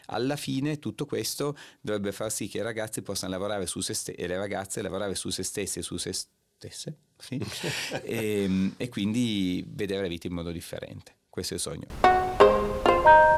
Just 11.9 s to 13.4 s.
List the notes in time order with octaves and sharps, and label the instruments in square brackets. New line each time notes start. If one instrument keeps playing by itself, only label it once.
[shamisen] F#4
G#3 C5
F4 C5
[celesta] D#5 A#5 G6